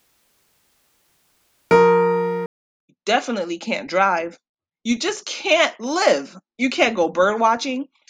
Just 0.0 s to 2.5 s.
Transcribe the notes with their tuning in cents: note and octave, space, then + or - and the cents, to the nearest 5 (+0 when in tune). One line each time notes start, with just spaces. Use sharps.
F3 +30 A#4 +0